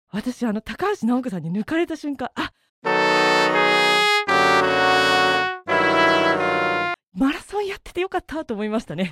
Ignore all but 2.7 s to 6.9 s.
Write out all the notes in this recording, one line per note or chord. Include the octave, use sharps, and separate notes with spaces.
D#3 F#3 B3 D#4 A4
G#4
F#2 D3 F#3 A#3 G4
F#4
G2 D#3 F#3 E4
F4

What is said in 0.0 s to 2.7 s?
私、あの、高橋直子さんに抜かれた瞬間、あ、